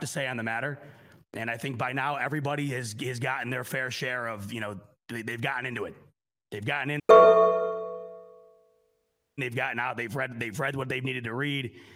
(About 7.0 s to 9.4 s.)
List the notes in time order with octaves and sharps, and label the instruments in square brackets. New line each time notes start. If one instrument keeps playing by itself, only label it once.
[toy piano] A4 B4 E5 C#6